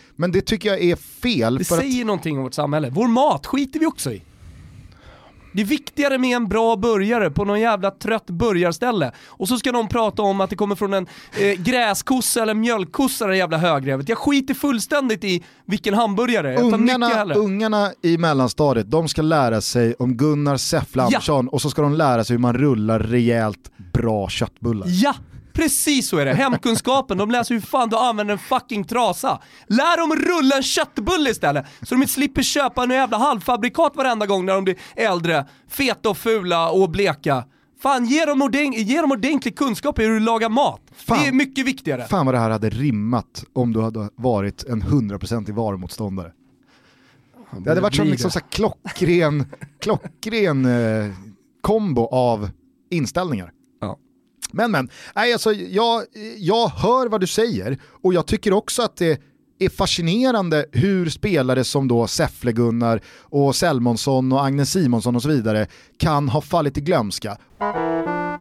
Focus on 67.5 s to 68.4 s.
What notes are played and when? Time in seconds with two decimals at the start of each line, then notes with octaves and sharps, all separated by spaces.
67.61 G#3 F5 B5
67.74 E3 E4 A#4 F#5
68.06 F3 D4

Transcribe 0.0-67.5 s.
men det tycker jag är fel. Det för att, säger någonting om vårt samhälle. Vår mat skiter vi också i. Det är viktigare med en bra burgare på någon jävla trött burgarställe. Och så ska någon prata om att det kommer från en eh, gräskossa eller mjölkkossa det jävla högrevet. Jag skiter fullständigt i vilken hamburgare. Jag ungarna, ungarna i mellanstadiet, de ska lära sig om Gunnar Säffle Ja. Och så ska de lära sig hur man rullar rejält bra köttbullar. Ja, precis så är det. Hemkunskapen, de läser hur fan du använder en fucking trasa. Lär dem rulla en köttbulle istället, så de inte slipper köpa en jävla halvfabrikat varenda gång när de blir äldre, feta och fula och bleka. Fan, ge dem, ordent- ge dem ordentlig kunskap i hur du lagar mat. Fan. Det är mycket viktigare. Fan vad det här hade rimmat om du hade varit en 100% varumotståndare. Det hade varit som liksom så här klockren, klockren eh, kombo av inställningar. Men men, nej, alltså, jag, jag hör vad du säger och jag tycker också att det är fascinerande hur spelare som då Säffle-Gunnar och Selmonsson och Agnes Simonsson och så vidare kan ha fallit i glömska.